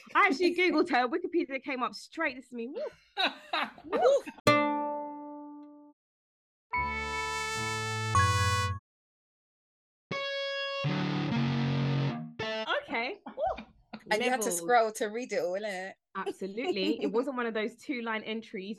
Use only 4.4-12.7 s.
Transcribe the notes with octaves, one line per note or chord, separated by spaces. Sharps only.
D4
D2 A4 B5 C#7
A2
F#2 B4 C#6 G#6
C#5
D3 F#3
C#3 A#3
A4 E5